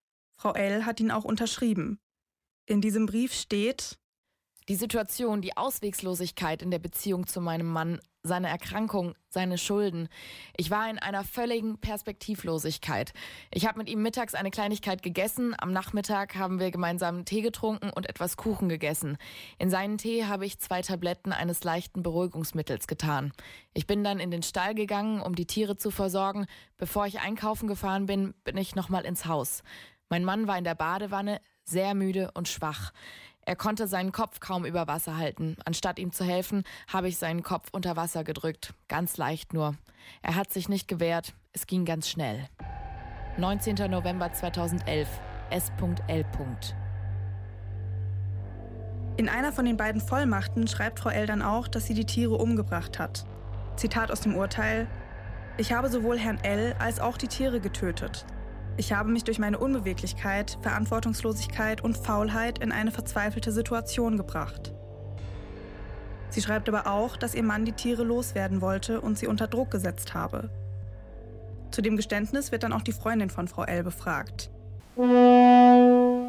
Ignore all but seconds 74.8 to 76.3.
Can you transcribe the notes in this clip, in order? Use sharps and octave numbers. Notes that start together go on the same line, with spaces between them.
B3